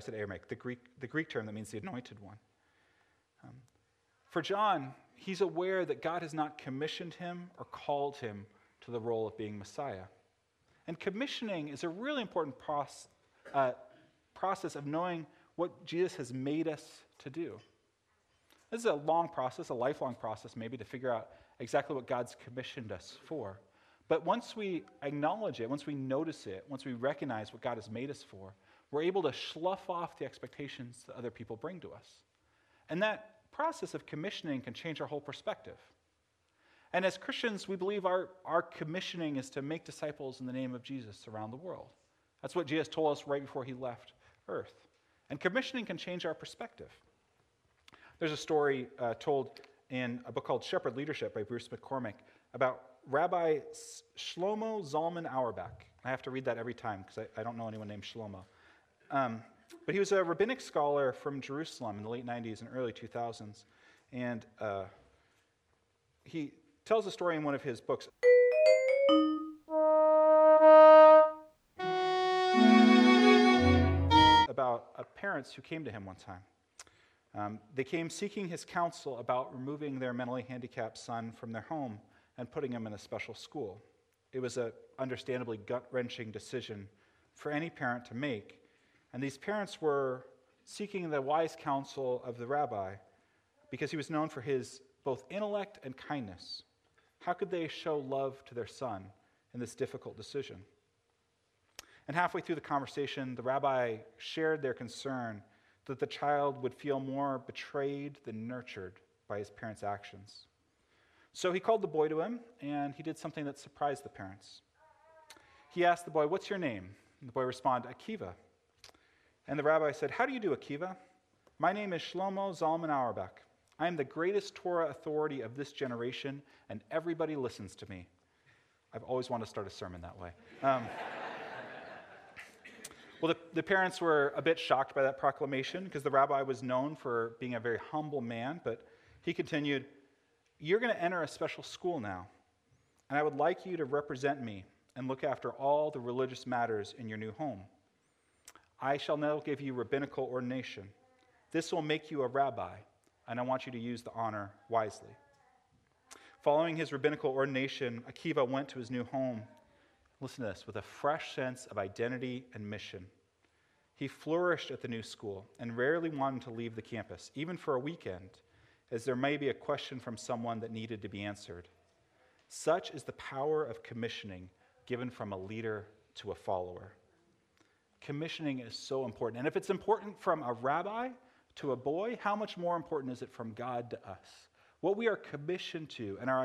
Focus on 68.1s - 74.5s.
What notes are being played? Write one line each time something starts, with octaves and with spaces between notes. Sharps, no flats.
B4
D#5
C5
C#5
D#4
D#4
D#4
E3 F#4
A3 B3 E4
G#4
F2 C#3 E3
G#1 D#4 A#4 B5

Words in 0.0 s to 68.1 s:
said Aramaic, the Greek, the Greek term that means the anointed one. Um, for John, he's aware that God has not commissioned him or called him to the role of being Messiah. And commissioning is a really important process, uh, process of knowing what Jesus has made us to do. This is a long process, a lifelong process, maybe, to figure out exactly what God's commissioned us for. But once we acknowledge it, once we notice it, once we recognize what God has made us for, we're able to slough off the expectations that other people bring to us. And that process of commissioning can change our whole perspective. And as Christians, we believe our, our commissioning is to make disciples in the name of Jesus around the world. That's what Jesus told us right before he left earth. And commissioning can change our perspective. There's a story uh, told in a book called Shepherd Leadership by Bruce McCormick about Rabbi Shlomo Zalman Auerbach. I have to read that every time because I, I, don't know anyone named Shlomo. Um, but he was a rabbinic scholar from Jerusalem in the late 90s and early 2000s. And uh, he tells a story in one of his books